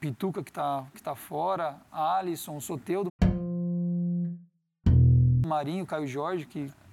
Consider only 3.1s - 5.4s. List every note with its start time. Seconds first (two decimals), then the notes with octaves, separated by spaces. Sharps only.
3.22 F3
4.86 E1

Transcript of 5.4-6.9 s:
Marinho, Caio Jorge, que